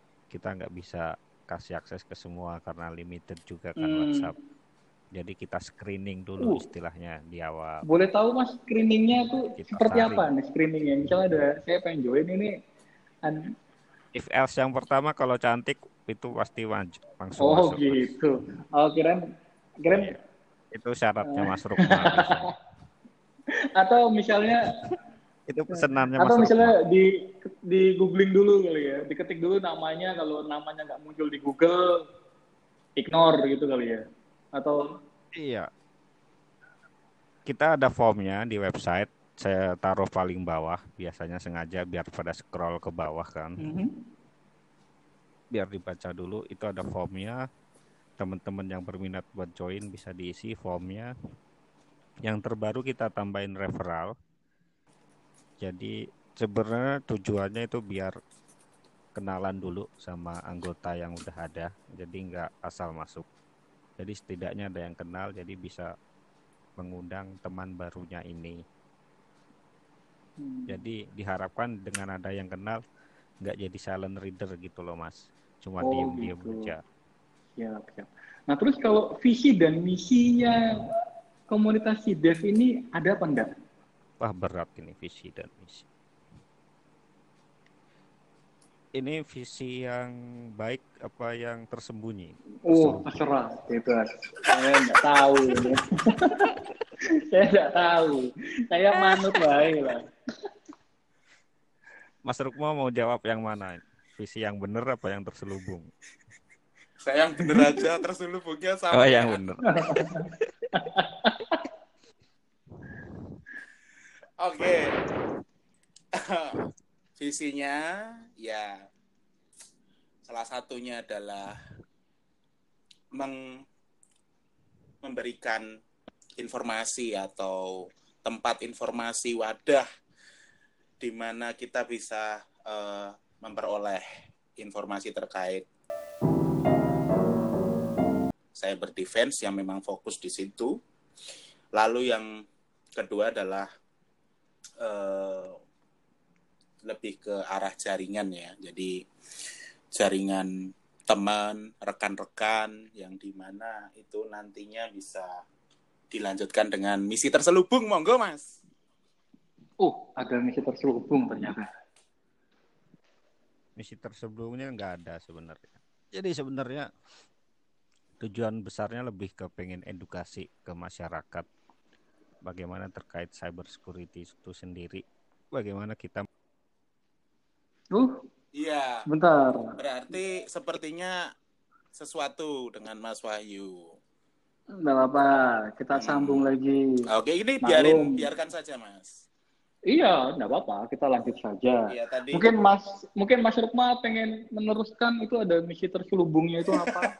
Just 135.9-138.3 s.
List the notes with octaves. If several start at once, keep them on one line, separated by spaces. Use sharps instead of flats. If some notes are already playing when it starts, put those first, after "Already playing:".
Already playing: D5 E5
E1 D2 C3 E3
E1 D2 C3 E3 D#5 F5
A1 A2 F#3 A#3 D5 E5
A1 A2 F#3 A#3
G1 F2 C3 E3 A3 D#5 F5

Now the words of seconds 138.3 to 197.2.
cyber defense yang memang fokus di situ. Lalu yang kedua adalah eh, lebih ke arah jaringan ya. Jadi jaringan teman, rekan-rekan yang di mana itu nantinya bisa dilanjutkan dengan misi terselubung, monggo mas. Oh, ada misi terselubung ternyata. Misi tersebelumnya nggak ada sebenarnya. Jadi sebenarnya tujuan besarnya lebih ke pengen edukasi ke masyarakat bagaimana terkait cyber security itu sendiri. Bagaimana kita Uh, Iya, bentar. berarti sepertinya sesuatu dengan Mas Wahyu. Nggak apa-apa, kita Hmm. sambung lagi. Oke, ini Maklum. biarin biarkan saja mas. Iya, nggak apa-apa, kita lanjut saja. Iya tadi. Mungkin Mas, mungkin Mas Rukma pengen meneruskan itu ada misi terselubungnya itu apa?